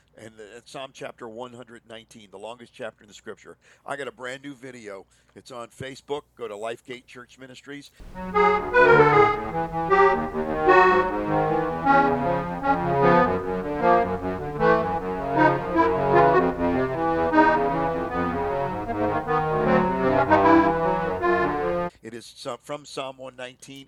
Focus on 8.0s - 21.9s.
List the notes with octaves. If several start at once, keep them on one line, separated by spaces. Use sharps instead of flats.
F#3
F#3 G#4
D2
D2 B4
A#4
D3
A4
A2 G#4
A2
E3
E3
F#3 G4
D#2
D#2
D#3
F#3 F#4
G#2
G#2
D#3
E3
E2
E2 C#4
C#3
F3
F2
F2 C#4
C#3
F3 B3
F#2
F#2
D3
F3 A#3
F#2
F#2
D3
E3 A3
F#2
F#2
C#3
F3 D#4
F#2
F#2 E4
C#3
E3 F4
F2 F#4
F2
C3
E3
E2
E2 D#4
C#3
E3
F2
F2 B3
C#3
F#3
G#2
G#2 A#3
A3
D#3
A#3
D#3 B3
D2
F#3 C4
C3
G2 C4
C#4
G2
D#4
E3 E4
E3
F#3
F#2
F#2 F4
D3
F3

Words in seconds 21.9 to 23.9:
It is from Psalm 119.